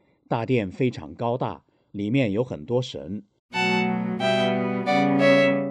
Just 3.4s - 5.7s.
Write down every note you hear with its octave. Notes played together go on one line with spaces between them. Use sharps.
B2 F#3 A3 F#5 A5
B2 G3 B3 E5 G5
C#3 G3 B3 D5 F#5
C#5 E5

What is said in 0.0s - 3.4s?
大殿非常高大。里面有很多神，